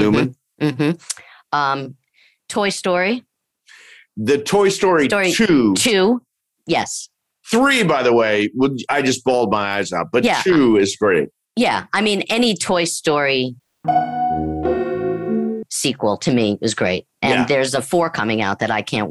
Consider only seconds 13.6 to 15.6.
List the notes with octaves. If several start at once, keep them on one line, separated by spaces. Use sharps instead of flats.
D#3 B3 F#5
D#2
F4 F#4 C5
A1
A3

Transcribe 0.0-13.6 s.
Newman. hmm Um, Toy Story The Toy Story, Story 2, 2. Yes. 3, by the way, would I just bawled my eyes out, but Yeah. 2 is great. Yeah. I mean, any Toy Story